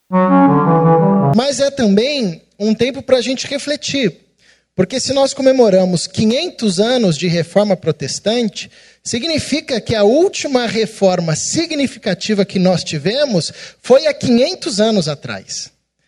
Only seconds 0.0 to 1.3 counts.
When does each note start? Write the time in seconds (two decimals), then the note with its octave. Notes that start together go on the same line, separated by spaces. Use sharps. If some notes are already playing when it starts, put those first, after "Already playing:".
0.13 F#3
0.30 C#4
0.47 D3
0.65 E3
0.83 E3
1.01 G3
1.18 C#3